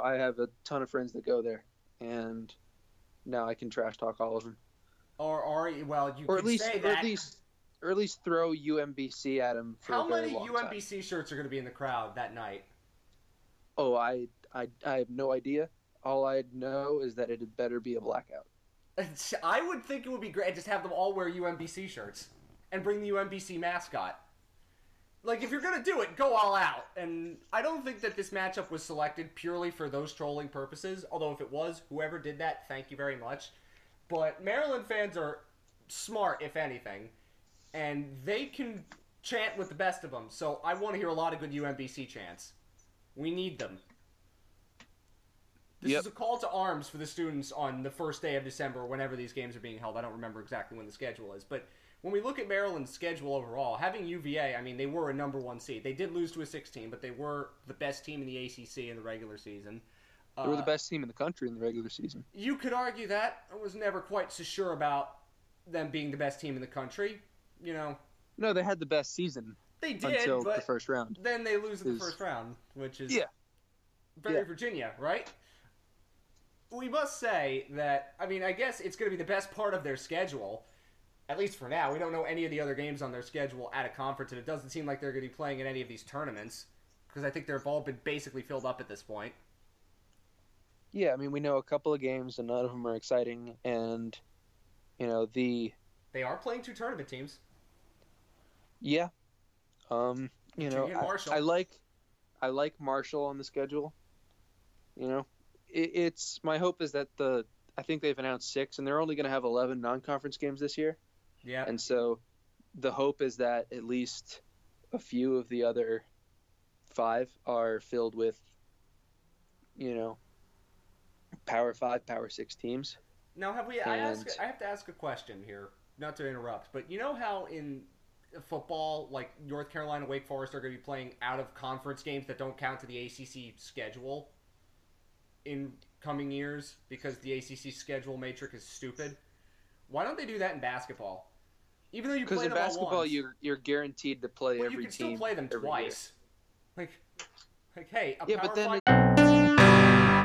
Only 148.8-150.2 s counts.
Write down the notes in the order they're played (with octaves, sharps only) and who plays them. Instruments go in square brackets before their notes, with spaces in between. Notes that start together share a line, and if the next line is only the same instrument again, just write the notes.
[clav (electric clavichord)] B1 C4 F#5
[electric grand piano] D4
[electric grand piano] G1 G3 [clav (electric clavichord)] B2